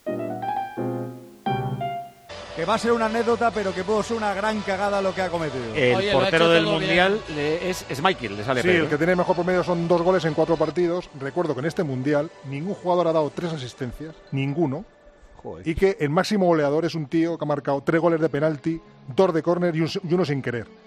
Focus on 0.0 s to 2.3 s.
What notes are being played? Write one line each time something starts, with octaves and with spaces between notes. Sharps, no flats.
A#2 G3 B3 D4 F4 D#5
E5
F#5
G5
G#5
G5
B2 G#3 C4 F4
C#2 B2 G3 G5
F5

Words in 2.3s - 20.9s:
que va a ser una anécdota pero que pudo ser una gran cagada lo que ha cometido. El Oye, portero del Mundial le- es, es Michael, le sale Sí, peor. el que tiene mejor promedio son dos goles en cuatro partidos. Recuerdo que en este mundial ningún jugador ha dado tres asistencias, ninguno. Y que el máximo goleador es un tío que ha marcado tres goles de penalti, dos de córner y, un- y uno sin querer.